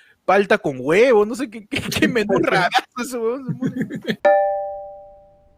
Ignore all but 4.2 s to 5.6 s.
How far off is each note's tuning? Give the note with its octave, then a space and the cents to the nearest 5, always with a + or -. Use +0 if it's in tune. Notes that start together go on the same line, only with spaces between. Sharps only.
D5 +0 G5 +10